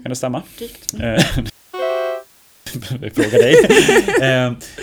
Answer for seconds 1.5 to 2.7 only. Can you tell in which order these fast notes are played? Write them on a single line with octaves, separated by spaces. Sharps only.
F#4 C5 E5 G4